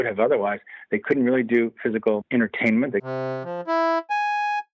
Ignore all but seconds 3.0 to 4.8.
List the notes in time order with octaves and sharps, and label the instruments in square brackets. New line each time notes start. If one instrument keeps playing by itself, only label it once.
[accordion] C3
F3
E4
G#5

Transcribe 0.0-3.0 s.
have otherwise. They couldn't really do physical entertainment. They